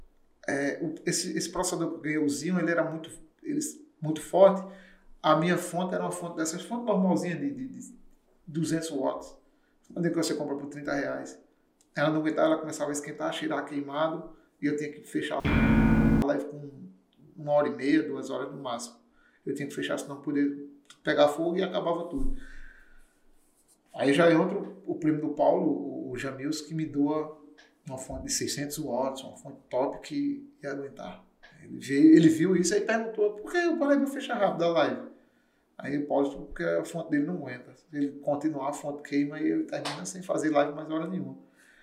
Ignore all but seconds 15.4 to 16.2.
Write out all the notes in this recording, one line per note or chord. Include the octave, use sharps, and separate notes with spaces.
D#1 A1 F#2 C3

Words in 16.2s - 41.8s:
live com uma hora e meia, duas horas no máximo. Eu tinha que fechar, senão poder pegar fogo e acabava tudo. Aí já entra o primo do Paulo, o Jamils, que me doa uma fonte de 600 watts, uma fonte top que ia aguentar. Ele, veio, ele viu isso e perguntou por que o Paraíba fecha rápido a live. Aí o Paulo porque a fonte dele não aguenta. Se ele continuar, a fonte queima e ele termina sem fazer live mais hora nenhuma.